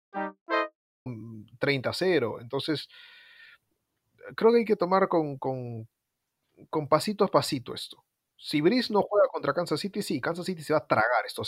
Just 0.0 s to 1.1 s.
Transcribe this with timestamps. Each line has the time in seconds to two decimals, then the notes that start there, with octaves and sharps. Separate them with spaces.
0.14 G3 D#4 G4
0.49 E4 A4 C5 D#5